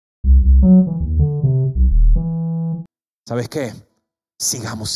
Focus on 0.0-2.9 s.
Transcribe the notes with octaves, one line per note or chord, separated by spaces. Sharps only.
C2
C2
F#3
E3
D#2
D3
C3
B1
D#1
E3